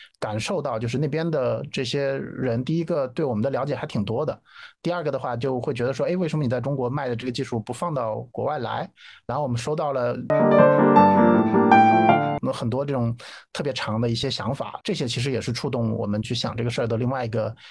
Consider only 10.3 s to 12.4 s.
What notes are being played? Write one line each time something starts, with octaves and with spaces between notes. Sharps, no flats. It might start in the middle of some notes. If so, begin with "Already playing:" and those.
Already playing: D3 D#5
G3 A#3
D5
D3 C5
G3 A#3 D4
G2 A5
F3 A#3 D4
A2
G3 A#3 D4
A2 G5
F3 A3
D3 F5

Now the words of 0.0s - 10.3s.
感受到，就是那边的这些人，第一个对我们的了解还挺多的。第二个的话，就会觉得说，哎，为什么你在中国卖的这个技术不放到国外来？然后我们收到了